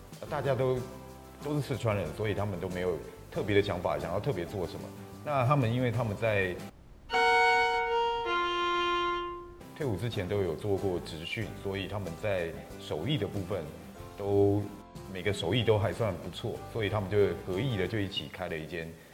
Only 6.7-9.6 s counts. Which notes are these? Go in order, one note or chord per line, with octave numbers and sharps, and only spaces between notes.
A#4 F#5
A#4
F4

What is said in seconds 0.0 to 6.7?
大家都都是四川人，所以他们都没有特别的想法，想要特别做什么。那他们因为他们在